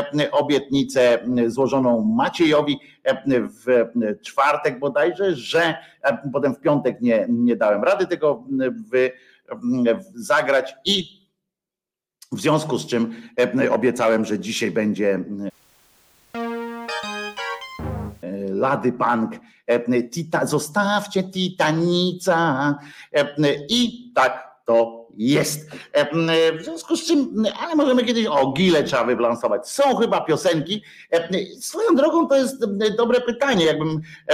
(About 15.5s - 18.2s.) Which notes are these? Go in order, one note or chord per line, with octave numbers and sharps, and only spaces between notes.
A#3
A#4 D5 D#5 G#5 G6 A6
G#3 G#5 D#6 G6
A#4 C#5 G5 B5
C6
D#2 G#2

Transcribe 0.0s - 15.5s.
obietnicę złożoną Maciejowi w czwartek bodajże, że potem w piątek nie, nie dałem rady tego wy, zagrać i w związku z czym obiecałem, że dzisiaj będzie